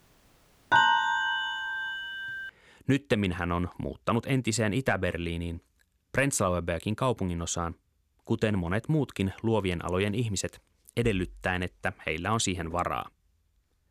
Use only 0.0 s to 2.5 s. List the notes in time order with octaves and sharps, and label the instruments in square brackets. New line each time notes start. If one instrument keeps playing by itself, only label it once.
[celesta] A5 C6 F#6 [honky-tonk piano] A#5 [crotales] G6 F#7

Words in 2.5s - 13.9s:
Nyttemmin hän on muuttanut entiseen Itä-Berliiniin, Prenzlauer Bergin kaupunginosaan, kuten monet muutkin luovien alojen ihmiset– edellyttäen, että heillä on siihen varaa.